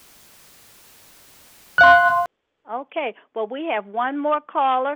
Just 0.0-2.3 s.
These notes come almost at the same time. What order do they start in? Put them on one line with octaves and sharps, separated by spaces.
F#6 F5 C6